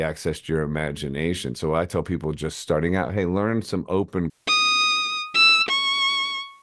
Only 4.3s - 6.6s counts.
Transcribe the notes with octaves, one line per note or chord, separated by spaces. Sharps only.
D#6
E6
C#6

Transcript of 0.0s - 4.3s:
accessed your imagination. So I tell people just starting out, hey, learn some open